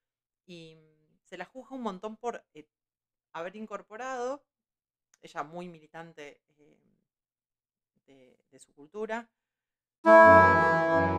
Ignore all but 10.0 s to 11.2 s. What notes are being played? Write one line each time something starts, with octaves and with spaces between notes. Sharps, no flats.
A3 E4
F#2
E3
E3
E3
F#2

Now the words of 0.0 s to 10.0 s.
Y mm, se la juzga un montón por eh, haber incorporado, ella muy militante em, de, su cultura,